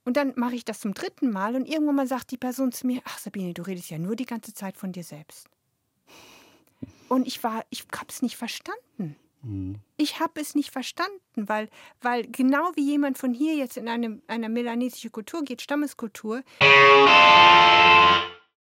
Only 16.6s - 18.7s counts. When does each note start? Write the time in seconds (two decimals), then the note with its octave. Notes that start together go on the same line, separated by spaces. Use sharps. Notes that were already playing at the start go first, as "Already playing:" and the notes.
16.61 C#3
17.07 F4 A4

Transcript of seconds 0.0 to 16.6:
Und dann mache ich das zum dritten Mal und irgendwann mal sagt die Person zu mir, ach Sabine, du redest ja nur die ganze Zeit von dir selbst. Und ich war, ich habe es nicht verstanden. Ich habe es nicht verstanden, weil, weil genau wie jemand von hier jetzt in eine, eine melanesische Kultur geht, Stammeskultur,